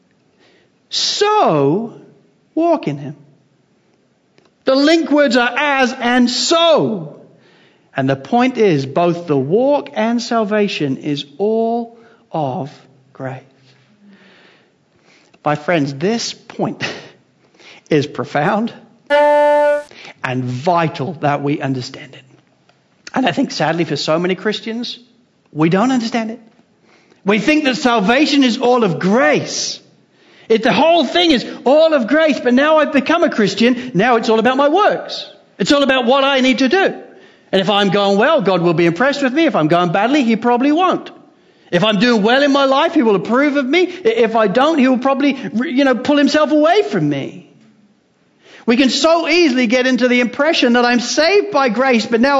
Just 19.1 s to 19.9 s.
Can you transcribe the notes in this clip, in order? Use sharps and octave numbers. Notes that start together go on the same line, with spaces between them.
D4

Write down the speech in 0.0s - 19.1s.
so walk in Him. The link words are as and so. And the point is, both the walk and salvation is all of grace. My friends, this point is profound